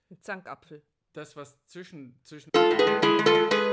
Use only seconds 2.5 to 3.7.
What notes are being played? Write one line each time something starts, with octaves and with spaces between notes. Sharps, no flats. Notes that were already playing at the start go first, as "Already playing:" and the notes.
G#3 F4 A4
A2
G#4 B4
G#3
G#3 E4 G#4
G#3
F4 A4
G#3
G#3 G#4 B4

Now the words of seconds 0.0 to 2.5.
Ein Zankapfel. Das, was zwischen, zwischen